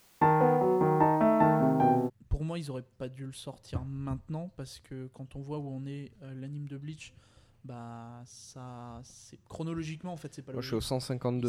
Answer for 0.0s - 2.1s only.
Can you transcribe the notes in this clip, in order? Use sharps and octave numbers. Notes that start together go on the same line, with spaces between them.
D#3 A5
B3
F#3
D#3
D#4 A5
A3
D#3 A5
C3
B2 G5